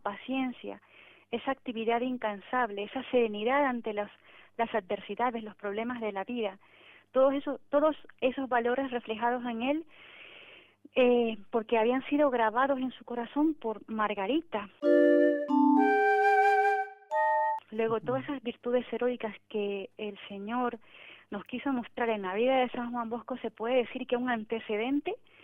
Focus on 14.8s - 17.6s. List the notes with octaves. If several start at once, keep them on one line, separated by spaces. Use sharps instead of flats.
D4 F4 B4 D5
C4 D4 A5
G#4 G5
D#5 A5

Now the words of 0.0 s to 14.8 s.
paciencia, esa actividad incansable, esa serenidad ante las, las adversidades, los problemas de la vida. Todos esos, todos esos valores reflejados en él, eh, porque habían sido grabados en su corazón por Margarita.